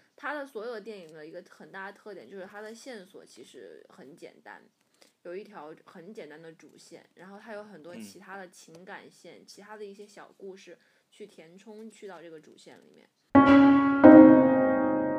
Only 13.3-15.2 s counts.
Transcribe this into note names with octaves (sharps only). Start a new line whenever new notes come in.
C#4
C4 D#4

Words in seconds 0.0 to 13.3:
它的所有的电影的一个很大的特点，就是它的线索其实很简单，有一条很简单的主线，然后它有很多嗯其他的情感线、其他的一些小故事去填充去到这个主线里面。